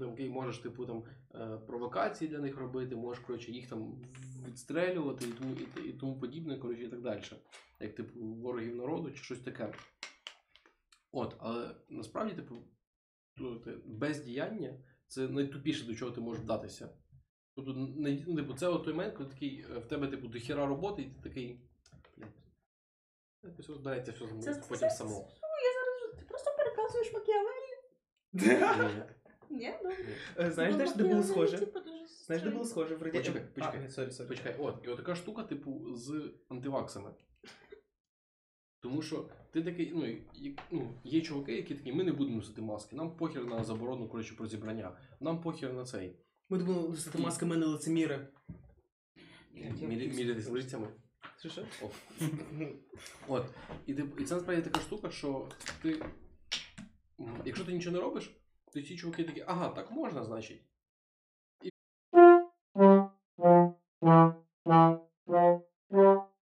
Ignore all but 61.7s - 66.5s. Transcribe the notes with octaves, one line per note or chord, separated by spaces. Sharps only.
F4
G3
F3
E3
E3
F3
G3